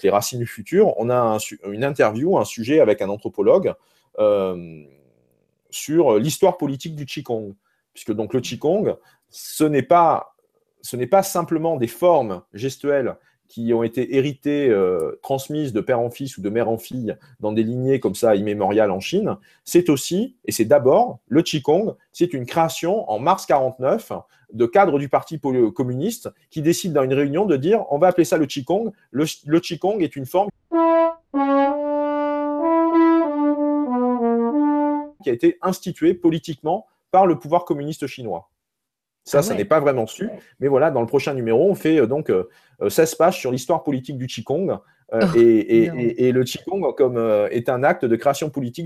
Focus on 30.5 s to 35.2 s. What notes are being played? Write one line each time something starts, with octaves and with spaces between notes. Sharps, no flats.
E4
C#4
D4
E4
E4
D4
D4
B3
A#3
D4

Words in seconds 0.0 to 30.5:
Les racines du futur. On a une interview, un sujet avec un anthropologue sur l'histoire politique du Qigong. Puisque donc le Qigong, ce n'est pas, ce n'est pas simplement des formes gestuelles qui ont été héritées, euh, transmises de père en fils ou de mère en fille dans des lignées comme ça immémoriales en Chine, c'est aussi, et c'est d'abord, le Qigong, c'est une création en mars 49 de cadres du Parti communiste qui décident dans une réunion de dire on va appeler ça le Qigong. Le, le Qigong est une forme